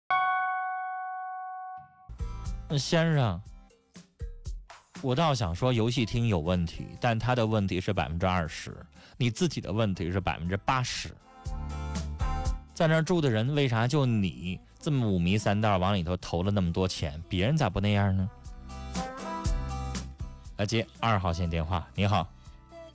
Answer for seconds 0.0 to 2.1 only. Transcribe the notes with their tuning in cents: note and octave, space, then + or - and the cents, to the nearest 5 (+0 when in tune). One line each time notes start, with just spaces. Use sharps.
F#5 +10 C#6 +0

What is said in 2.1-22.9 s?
那先生。我倒想说游戏厅有问题，但他的问题是百分之二十，你自己的问题是百分之八十。在那儿住的人为啥就你这么五迷三道往里头投了那么多钱？别人咋不那样呢？来接二号线电话，你好，